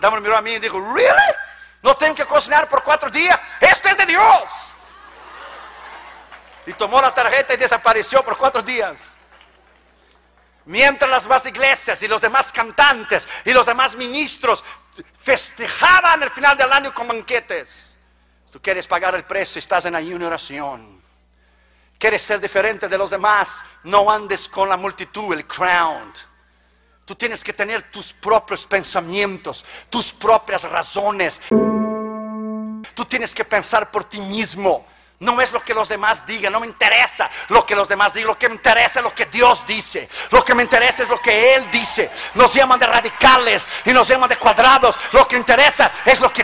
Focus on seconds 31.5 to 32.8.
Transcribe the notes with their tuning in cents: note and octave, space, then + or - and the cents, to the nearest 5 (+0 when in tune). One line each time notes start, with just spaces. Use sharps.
A3 -20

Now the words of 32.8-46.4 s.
Tú tienes que pensar por ti mismo. No es lo que los demás digan, no me interesa lo que los demás digan, lo que me interesa es lo que Dios dice, lo que me interesa es lo que Él dice. Nos llaman de radicales y nos llaman de cuadrados, lo que interesa es lo que